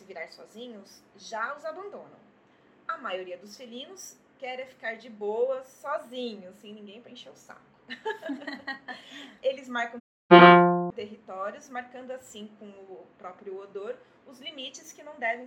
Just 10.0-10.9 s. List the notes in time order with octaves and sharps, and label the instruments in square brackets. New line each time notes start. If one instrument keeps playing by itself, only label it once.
[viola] F3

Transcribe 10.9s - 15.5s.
territórios, marcando assim com o próprio odor os limites que não devem